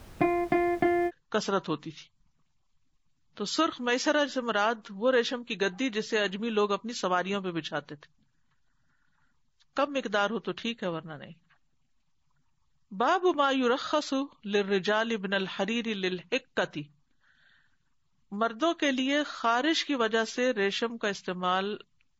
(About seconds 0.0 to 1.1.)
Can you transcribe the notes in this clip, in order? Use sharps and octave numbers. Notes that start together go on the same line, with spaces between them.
F4
F4
F4